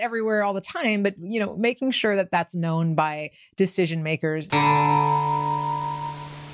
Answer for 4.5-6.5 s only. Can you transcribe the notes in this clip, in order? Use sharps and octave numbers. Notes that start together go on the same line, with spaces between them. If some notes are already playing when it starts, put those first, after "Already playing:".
D3 A#5 B5